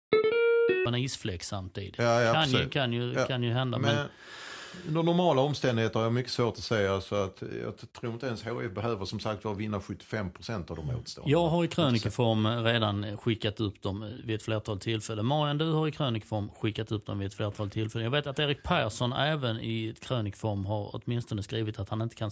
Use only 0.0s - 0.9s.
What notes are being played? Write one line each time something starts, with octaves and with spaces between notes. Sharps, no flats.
A4
A4
A#4
F#4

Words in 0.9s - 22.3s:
en isfläck samtidigt. Ja, ja, kan, ju, absolut. kan, ju, Ja. kan ju hända. Men, Men under normala omständigheter har jag mycket svårt att säga. Så att jag tror inte ens HIF behöver som sagt var vinna 75% av de återstående. jag har i krönikeform redan skickat upp dem vid ett flertal tillfällen. Marian, du har i krönikeform skickat upp dem vid ett flertal tillfällen. Jag vet att Erik Persson även i krönikeform har åtminstone skrivit att han inte kan